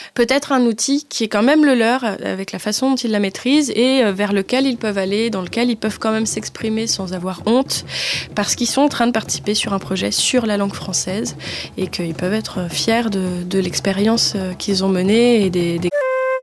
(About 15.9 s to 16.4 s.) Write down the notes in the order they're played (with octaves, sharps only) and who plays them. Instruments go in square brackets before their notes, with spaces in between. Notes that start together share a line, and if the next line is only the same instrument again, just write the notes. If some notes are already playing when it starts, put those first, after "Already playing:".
[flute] D5
C5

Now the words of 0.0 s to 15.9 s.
peut être un outil qui est quand même le leur, avec la façon dont ils la maîtrisent et euh, vers lequel ils peuvent aller, dans lequel ils peuvent quand même s'exprimer sans avoir honte, parce qu'ils sont en train de participer sur un projet sur la langue française et qu'ils peuvent être fiers de, de l'expérience euh, qu'ils ont menée et des, des